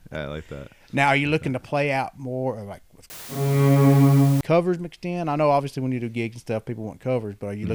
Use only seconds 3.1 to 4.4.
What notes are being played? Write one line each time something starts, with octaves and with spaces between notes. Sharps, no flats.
C#3